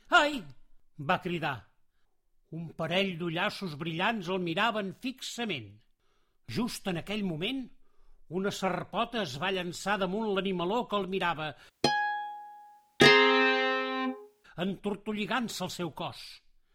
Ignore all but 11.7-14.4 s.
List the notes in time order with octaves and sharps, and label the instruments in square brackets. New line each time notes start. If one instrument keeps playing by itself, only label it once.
[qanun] G#5
[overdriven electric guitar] C4 [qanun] G#4 A#5 C6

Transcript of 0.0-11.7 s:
Ai! va cridar. Un parell d'ullassos brillants el miraven fixament. Just en aquell moment, una serpota es va llançar damunt l'animaló que el mirava,